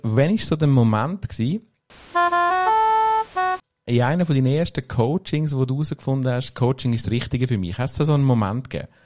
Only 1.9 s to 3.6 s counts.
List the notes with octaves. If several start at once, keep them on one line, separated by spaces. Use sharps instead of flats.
F4
F4
F#4
A4
F#4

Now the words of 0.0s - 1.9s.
Wann ist so der Moment gewesen,